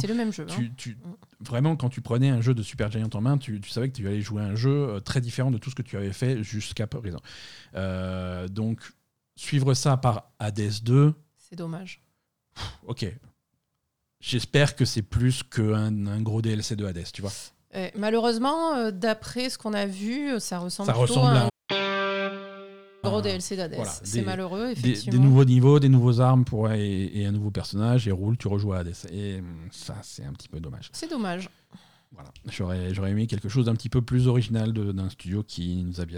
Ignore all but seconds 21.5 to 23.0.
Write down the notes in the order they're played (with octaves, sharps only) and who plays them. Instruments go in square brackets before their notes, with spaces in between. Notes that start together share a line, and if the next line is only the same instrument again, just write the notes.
[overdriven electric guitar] G3